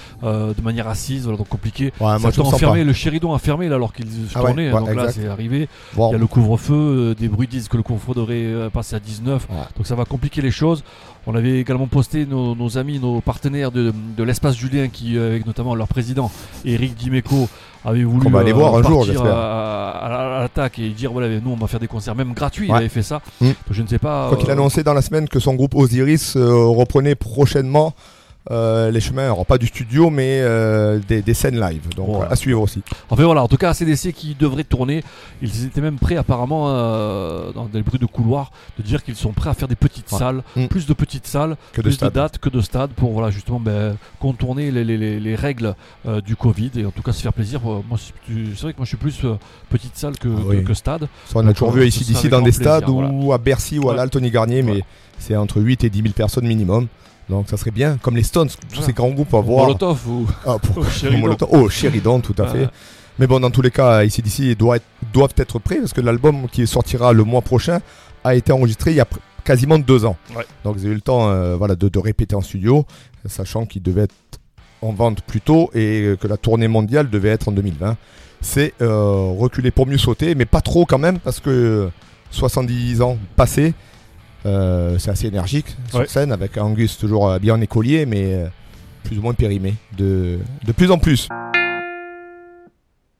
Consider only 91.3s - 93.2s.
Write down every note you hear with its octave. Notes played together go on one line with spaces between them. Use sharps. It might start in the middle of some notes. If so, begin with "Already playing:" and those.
Already playing: A#2 F3
F4